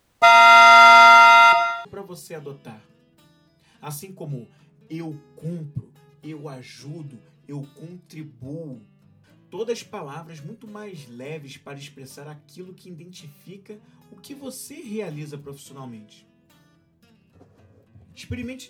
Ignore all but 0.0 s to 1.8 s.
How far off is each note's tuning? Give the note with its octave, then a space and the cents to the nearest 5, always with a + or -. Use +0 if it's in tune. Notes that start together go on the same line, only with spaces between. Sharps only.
F5 -20 A#5 +0 D#6 +0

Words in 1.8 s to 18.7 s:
para você adotar. Assim como eu cumpro, eu ajudo, eu contribuo. Todas palavras muito mais leves para expressar aquilo que identifica o que você realiza profissionalmente. Experimente